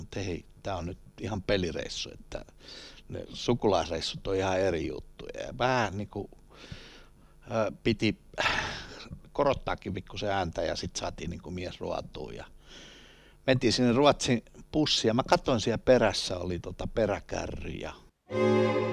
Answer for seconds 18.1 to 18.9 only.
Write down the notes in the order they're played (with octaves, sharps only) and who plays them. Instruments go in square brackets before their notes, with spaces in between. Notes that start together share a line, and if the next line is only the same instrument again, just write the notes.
[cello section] A2 D4 F#4 G#4 C5